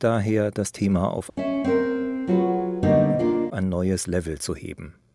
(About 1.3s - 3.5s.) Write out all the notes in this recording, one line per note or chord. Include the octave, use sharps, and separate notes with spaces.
C#4 E5
C4 A#4
F#3 F4 F#4 G#4 B4
B2 D3 G3 A#3 C4 D#4
A#3 D4 F4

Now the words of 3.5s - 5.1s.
ein neues Level zu heben,